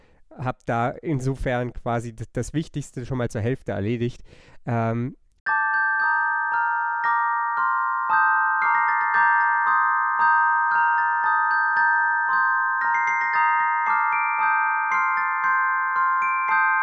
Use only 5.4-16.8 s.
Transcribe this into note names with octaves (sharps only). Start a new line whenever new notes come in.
A5 D6 G6 A6
G6
A#5 D#6 G6
A#5 F6
A#5 D6 F6 A#6
C6 F6
A5 D#6 G6
A#5 D6 F6 C7
A#6
A6
A6
A#5 D6 G6 A6
A6
C6 D#6 G6
A#5 D#6 G6
A#5 F6 G6
A6
A5 D#6 G6 A6
G6
A#5 D#6 G6 A6
C6 D#6 G6
A#5 F6 A#6
C7
C7
A#6
A#5 D#6 G6 A6
A#6
A5 D6 F6 C7
D7
A5 D#6 G6
C6 F6 C7
A6
C6 G6 C7
C6 F6
D7
A5 D#6 G6 C7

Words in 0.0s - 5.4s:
habt da insofern quasi das, Wichtigste schon mal zur Hälfte erledigt. Ähm,